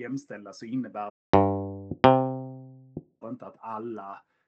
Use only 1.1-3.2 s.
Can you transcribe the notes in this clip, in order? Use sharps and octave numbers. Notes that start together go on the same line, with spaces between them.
G2
C3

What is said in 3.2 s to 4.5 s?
det inte att alla